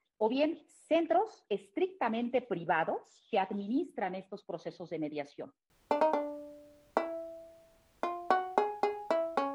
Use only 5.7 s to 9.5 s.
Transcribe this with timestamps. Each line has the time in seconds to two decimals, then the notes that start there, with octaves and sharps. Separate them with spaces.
5.91 D4
6.01 D#4
6.13 D4
6.97 E4
8.03 F4
8.30 F#4
8.58 G#4
8.83 G#4
9.11 E4
9.37 C#4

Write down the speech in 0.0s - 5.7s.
o bien centros estrictamente privados que administran estos procesos de mediación.